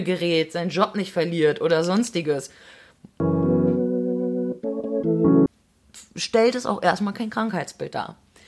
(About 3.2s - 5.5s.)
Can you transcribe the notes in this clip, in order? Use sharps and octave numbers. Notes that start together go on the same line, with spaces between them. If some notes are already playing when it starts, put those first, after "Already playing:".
Already playing: F#2 C#3 E3 C#4 E4
F#3 B3
A3 C#4
A3 C#4
E3 A3
C#3 F#3 C#4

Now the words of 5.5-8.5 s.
stellt es auch erstmal kein Krankheitsbild dar.